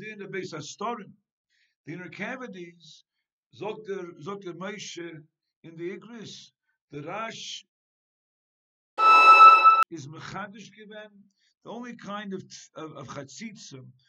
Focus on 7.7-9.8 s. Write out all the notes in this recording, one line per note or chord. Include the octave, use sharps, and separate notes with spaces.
E6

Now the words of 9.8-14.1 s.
is mechadish given. The only kind of of, of chatzitzim